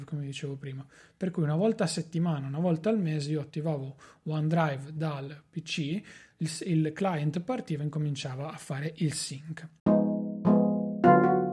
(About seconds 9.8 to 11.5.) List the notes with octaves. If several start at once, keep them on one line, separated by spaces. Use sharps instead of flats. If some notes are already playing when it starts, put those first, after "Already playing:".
F3 G#3 B3 D#4
F3 G#3 B3
D3 F#3 B3 F4
F#4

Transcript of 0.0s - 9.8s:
come dicevo prima. Per cui una volta a settimana, una volta al mese io attivavo OneDrive dal PC, il, il client partiva e incominciava a fare il sync.